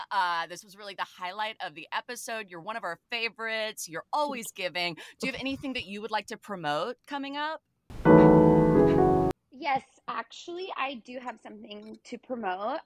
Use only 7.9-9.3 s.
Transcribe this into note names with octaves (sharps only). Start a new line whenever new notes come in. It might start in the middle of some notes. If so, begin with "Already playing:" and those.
E2 D#3 F#3 A3 B4
F#2 C#3 E3 G#4
F#4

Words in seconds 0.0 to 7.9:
Uh, this was really the highlight of the episode. You're one of our favorites. You're always giving. Do you have anything that you would like to promote coming up?